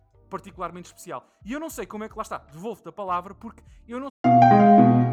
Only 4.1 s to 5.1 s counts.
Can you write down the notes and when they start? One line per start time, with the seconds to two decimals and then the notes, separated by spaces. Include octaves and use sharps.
4.24 B2 F5
4.42 G5
4.51 G#3
4.60 F5
4.78 B2